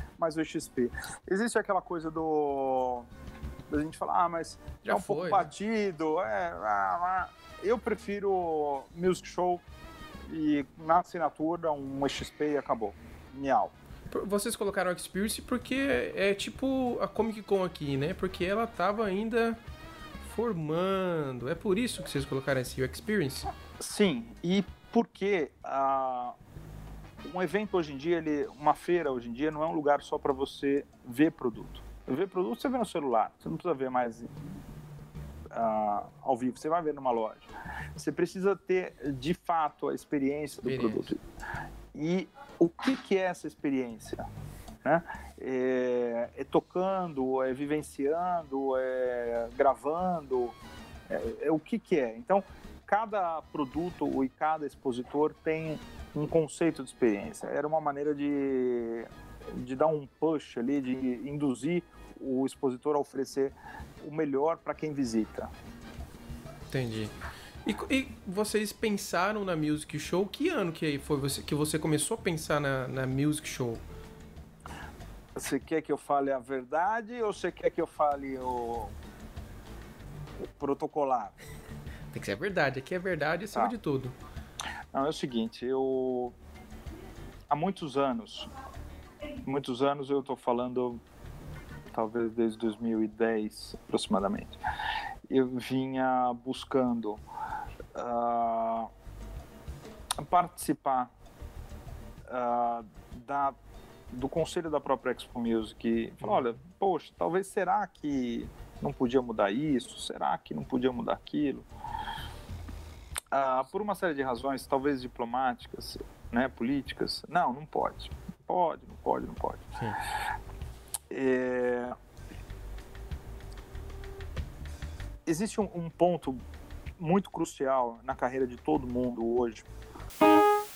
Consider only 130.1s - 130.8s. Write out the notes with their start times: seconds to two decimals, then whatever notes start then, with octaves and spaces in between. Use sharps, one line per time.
130.21 D#4 G#4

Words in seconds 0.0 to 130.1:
mais o EXP. Existe aquela coisa do da gente falar, ah, mas Já é um foi, pouco né? batido, é, ah, ah. eu prefiro music show e na assinatura um EXP e acabou. Miau. Vocês colocaram Experience porque é tipo a Comic Con aqui, né? Porque ela tava ainda formando. É por isso que vocês colocaram esse Experience? Sim, e porque uh, um evento hoje em dia, ele, uma feira hoje em dia, não é um lugar só para você ver produto. Ver produto você vê no celular, você não precisa ver mais uh, ao vivo, você vai ver numa loja. Você precisa ter de fato a experiência do experiência. produto. E o que, que é essa experiência? Né? É, é tocando, é vivenciando, é gravando, é, é, o que que é. Então, cada produto e cada expositor tem um conceito de experiência. Era uma maneira de, de dar um push ali, de induzir o expositor a oferecer o melhor para quem visita. Entendi. E, e, vocês pensaram na Music Show? Que ano que foi você, que você começou a pensar na, na Music Show? Você quer que eu fale a verdade ou você quer que eu fale o, o protocolar? Tem que ser a verdade. Aqui é verdade acima tá. de tudo. Não, é o seguinte, eu há muitos anos, muitos anos eu estou falando, talvez desde 2010 aproximadamente, eu vinha buscando uh, participar uh, da do conselho da própria Expo Music falou, olha, poxa, talvez será que não podia mudar isso? Será que não podia mudar aquilo? Ah, por uma série de razões, talvez diplomáticas, né, políticas, não, não pode. Pode, não pode, não pode. É... Existe um, um ponto muito crucial na carreira de todo mundo hoje,